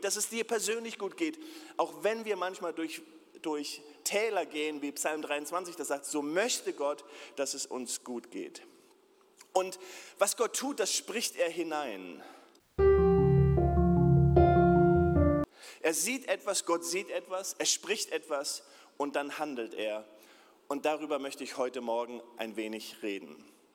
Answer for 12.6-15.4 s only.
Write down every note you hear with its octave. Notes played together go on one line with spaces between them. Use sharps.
D2 G4
F3
C#3
D2
D2 F4
F3
C#3
D2
E2 F4
F3
D3
E2
E2 D4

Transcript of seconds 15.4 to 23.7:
Er sieht etwas, Gott sieht etwas, er spricht etwas und dann handelt er. Und darüber möchte ich heute Morgen ein wenig reden.